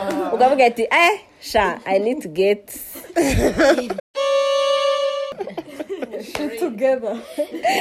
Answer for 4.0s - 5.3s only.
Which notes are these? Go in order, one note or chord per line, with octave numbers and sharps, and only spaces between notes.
C#5 D5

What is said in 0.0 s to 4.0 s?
ukavuga ati eh sha i need to get